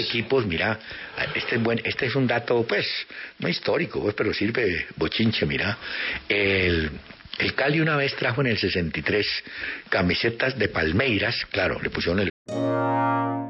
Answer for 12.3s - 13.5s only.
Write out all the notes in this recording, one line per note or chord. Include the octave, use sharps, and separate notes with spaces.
A#2 C#4 D#5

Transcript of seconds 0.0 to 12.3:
equipos, mira, este es, buen, este es un dato, pues, no histórico, pues, pero sirve bochinche, mira. El, el Cali una vez trajo en el 63 camisetas de Palmeiras, claro, le pusieron el